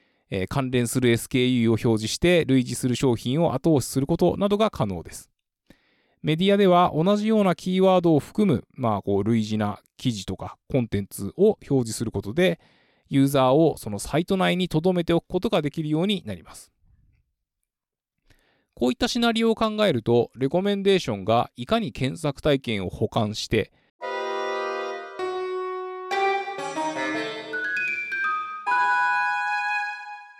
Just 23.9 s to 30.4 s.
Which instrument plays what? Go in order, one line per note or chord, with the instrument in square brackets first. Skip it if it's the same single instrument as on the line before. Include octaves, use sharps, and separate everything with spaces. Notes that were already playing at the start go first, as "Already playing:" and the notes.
[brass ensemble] A#3 F4 G4 [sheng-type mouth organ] B4 D#5 F5 [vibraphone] C5 [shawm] B5
[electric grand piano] F#4
[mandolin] G4 G5
[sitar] C#4
D#4
C3
A3
[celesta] F#6
G#6
D#7
D7
G6
D#6
[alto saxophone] G#5 [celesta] B5 F#6